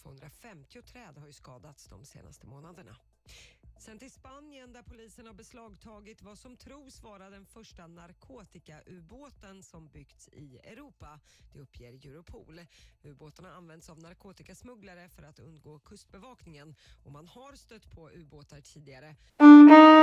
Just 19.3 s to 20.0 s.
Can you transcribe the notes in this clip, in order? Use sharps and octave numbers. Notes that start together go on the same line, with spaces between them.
D4
D#4